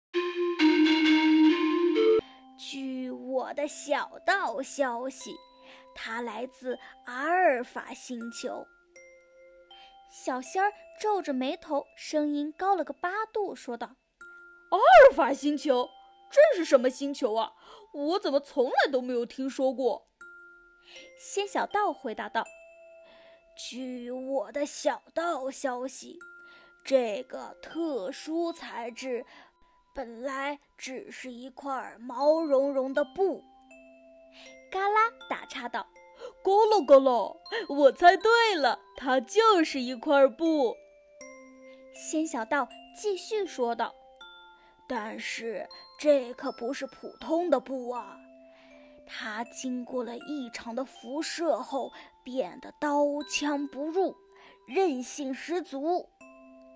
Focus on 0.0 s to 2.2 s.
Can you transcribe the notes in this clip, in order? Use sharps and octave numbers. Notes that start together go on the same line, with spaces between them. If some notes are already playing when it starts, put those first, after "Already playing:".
F4
D#4
D#4
D#4
D#4
F4
A4